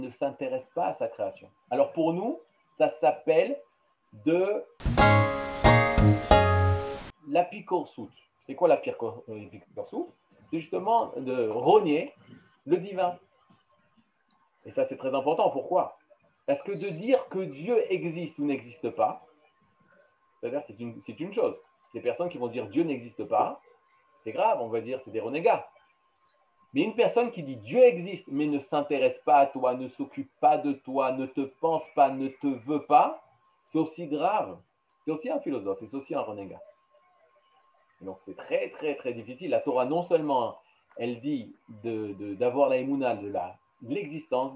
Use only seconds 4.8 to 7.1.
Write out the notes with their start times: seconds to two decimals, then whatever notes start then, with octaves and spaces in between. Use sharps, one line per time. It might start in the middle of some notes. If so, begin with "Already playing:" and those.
4.85 A#2
4.98 G#2 G#3 C#4 G#4 C#5
5.64 A#2 A#3 D#4 G#4 C#5
5.98 G#2
6.31 F#2 C#4 G#4 D#5